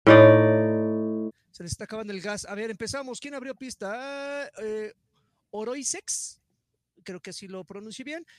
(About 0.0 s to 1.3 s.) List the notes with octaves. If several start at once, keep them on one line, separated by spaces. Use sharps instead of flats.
A2 D#4 D5